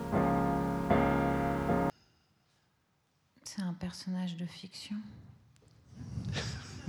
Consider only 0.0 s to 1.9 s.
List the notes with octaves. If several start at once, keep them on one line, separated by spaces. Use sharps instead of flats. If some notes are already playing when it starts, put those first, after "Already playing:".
Already playing: C#2 C#3 F3 A#3
C#2 C#3 F3 A#3
C#2 C#3 F3 A#3
C#3 F3 A#3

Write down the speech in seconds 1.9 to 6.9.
C'est un personnage de fiction.